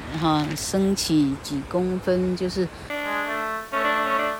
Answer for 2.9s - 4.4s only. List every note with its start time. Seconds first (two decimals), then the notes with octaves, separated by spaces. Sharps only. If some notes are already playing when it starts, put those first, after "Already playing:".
Already playing: D4
3.05 G#3
3.27 A3
3.72 A3 C#4
3.84 D4
3.96 D4
4.06 C#4
4.18 D4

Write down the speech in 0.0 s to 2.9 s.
哈升起几公分，就是。